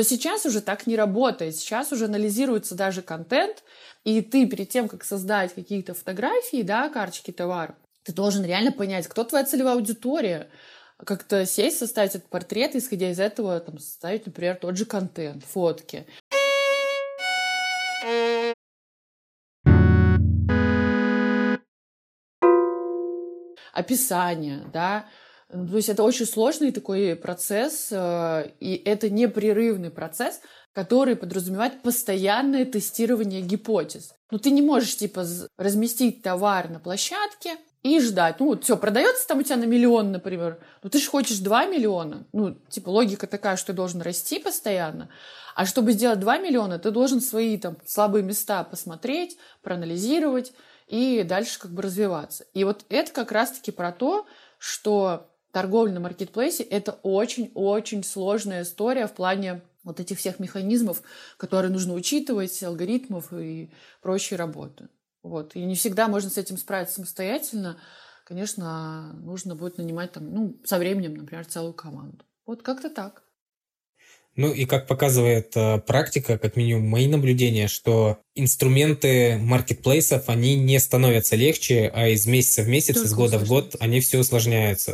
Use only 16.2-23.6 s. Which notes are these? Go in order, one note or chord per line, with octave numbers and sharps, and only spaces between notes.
C#5
F#5
A#3
F2 A2 D3 F#3
G#3 B3
F4 F#4 A4 B4 C#5 F5